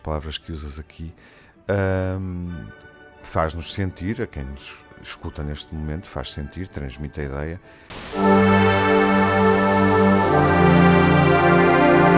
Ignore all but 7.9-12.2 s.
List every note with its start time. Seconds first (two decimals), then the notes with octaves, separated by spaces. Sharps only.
8.12 G2 G3 A4
10.21 F2 D3 F3 G4
10.72 G4
11.25 F4
11.77 D4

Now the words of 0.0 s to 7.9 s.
palavras que usas aqui, uh, faz-nos sentir, a quem nos escuta neste momento, faz sentir, transmite a ideia